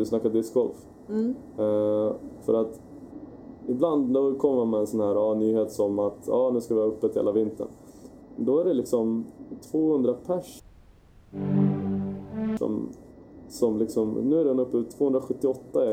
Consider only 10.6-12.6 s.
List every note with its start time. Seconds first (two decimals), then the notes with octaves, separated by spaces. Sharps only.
11.31 G2 D3 G3
12.27 A3